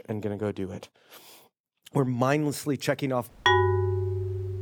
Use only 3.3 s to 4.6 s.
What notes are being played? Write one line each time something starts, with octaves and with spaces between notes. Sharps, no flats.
G2 F#4 G#5